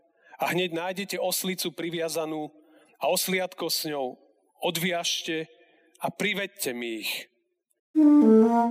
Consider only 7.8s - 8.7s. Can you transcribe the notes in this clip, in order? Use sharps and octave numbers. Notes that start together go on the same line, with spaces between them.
D#4
D4
A3
A#3